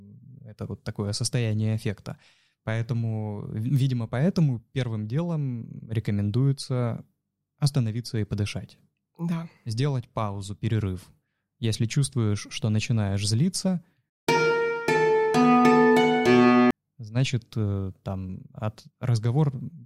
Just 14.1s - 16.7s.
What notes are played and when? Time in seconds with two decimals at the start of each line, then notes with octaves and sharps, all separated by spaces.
14.28 A#4
14.88 A4
15.34 B3
15.65 A4
15.96 F#5
16.25 B2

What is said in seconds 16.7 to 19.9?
значит, э, там от разговор,